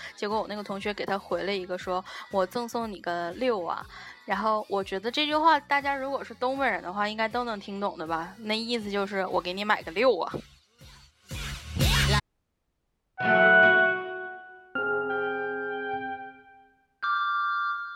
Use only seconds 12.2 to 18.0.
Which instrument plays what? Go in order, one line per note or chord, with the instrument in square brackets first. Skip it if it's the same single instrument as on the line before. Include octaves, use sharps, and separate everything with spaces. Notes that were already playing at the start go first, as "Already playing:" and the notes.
[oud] E3 F#3 A3 [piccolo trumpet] F#5
[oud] F#4
[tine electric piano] C4 G#4 [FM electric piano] F6
[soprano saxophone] G5
[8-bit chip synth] D6 F6 G6